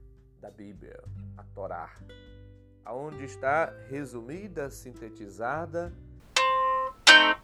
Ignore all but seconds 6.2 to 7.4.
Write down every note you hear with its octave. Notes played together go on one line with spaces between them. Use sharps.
C4
A3 C4 D#4 G6